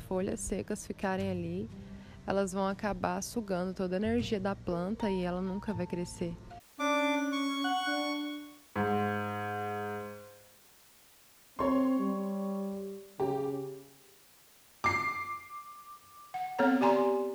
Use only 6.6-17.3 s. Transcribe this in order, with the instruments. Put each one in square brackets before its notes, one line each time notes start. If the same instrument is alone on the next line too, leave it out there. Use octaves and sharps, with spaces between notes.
[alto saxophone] C#4 [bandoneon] D4 D6
[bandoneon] C#6
[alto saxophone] F#5
D4
[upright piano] G#2
[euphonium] C4 [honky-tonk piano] C#5 C6
[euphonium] G3
[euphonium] C#3 [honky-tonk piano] G4
[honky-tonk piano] D6 C7
[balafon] F#5
B3 C4 A4 C#5 A#5
G4 D5 G#5 A#5 C6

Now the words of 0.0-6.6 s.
folhas secas ficarem ali, elas vão acabar sugando toda a energia da planta e ela nunca vai crescer.